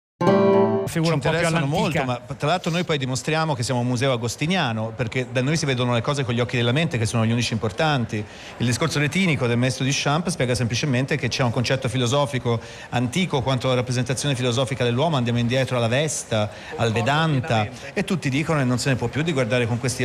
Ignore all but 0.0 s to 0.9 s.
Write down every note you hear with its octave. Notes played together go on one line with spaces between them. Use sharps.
F3
A2 G3
A2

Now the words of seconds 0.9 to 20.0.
figura un po' più all'antica. molto, ma tra l'altro noi poi dimostriamo che siamo un museo agostiniano, perché da noi si vedono le cose con gli occhi della mente, che sono gli unici importanti. Il discorso retinico del maestro Duchamp spiega semplicemente che c'è un concetto filosofico antico quanto alla rappresentazione filosofica dell'uomo, andiamo indietro alla Vesta, al Vedanta, e tutti dicono che non se ne può più di guardare con questi